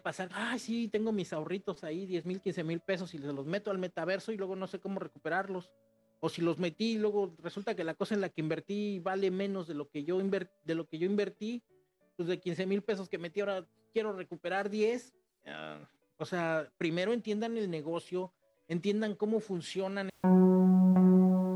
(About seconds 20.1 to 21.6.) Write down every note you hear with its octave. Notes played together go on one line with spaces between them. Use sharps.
F#3
F#3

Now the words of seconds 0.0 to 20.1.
a pasar, ay, sí, tengo mis ahorritos ahí, 10 mil, 15 mil pesos y los meto al metaverso y luego no sé cómo recuperarlos. O si los metí y luego resulta que la cosa en la que invertí vale menos de lo que yo, de lo que yo invertí, pues de 15 mil pesos que metí ahora quiero recuperar 10, Ah, o sea, primero entiendan el negocio, entiendan cómo funcionan